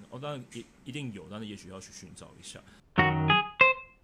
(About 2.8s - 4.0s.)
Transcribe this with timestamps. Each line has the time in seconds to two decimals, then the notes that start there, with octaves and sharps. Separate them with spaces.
2.98 F#2 D#3 F#3 F#4
3.30 G#4
3.61 C5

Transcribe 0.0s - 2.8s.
哦，当然一一定有，但是也许要去寻找一下。